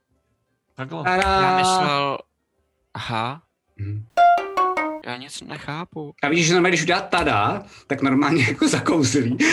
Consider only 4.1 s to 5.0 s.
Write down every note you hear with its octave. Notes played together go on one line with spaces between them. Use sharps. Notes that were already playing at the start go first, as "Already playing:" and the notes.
F5
G4
F#4
D#4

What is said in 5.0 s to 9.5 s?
já nic nechápu. A vidíš, že normálně, když udělá tada, tak normálně jako zakouslí.